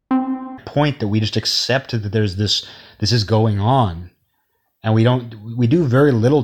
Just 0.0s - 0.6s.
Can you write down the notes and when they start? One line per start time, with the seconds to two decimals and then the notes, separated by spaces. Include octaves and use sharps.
0.11 C4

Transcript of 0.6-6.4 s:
point that we just accept that there's this this is going on. And we don't we do very little